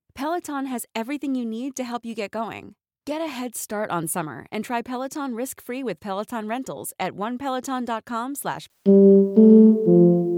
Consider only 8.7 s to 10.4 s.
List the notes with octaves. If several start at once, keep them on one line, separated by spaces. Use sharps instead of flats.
G3
A3
F3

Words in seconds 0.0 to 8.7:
Peloton has everything you need to help you get going. Get a head start on summer and try Peloton risk-free with Peloton Rentals at onepeloton.com slash